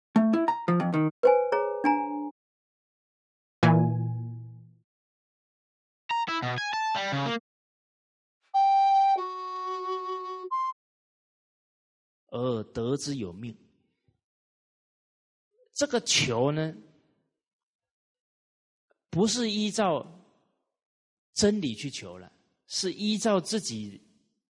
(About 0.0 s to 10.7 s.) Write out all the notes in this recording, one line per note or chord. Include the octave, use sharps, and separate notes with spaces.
A3
E4
A#5
F3
F2
D#3
B4 C5 G#5
G#4 C#5 A#5
D4 G#5 A#5
A#2 E3 G#5
A#5
E4
B2
G#5
A5
G3
C#3
A#3
G5
F#4
C6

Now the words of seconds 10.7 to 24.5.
而得之有命。这个求呢，不是依照真理去求了，是依照自己。